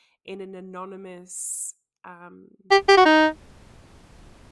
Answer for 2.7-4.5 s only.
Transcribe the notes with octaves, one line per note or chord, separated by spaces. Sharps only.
G4
G4
F#4
D#4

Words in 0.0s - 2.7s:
in an anonymous um,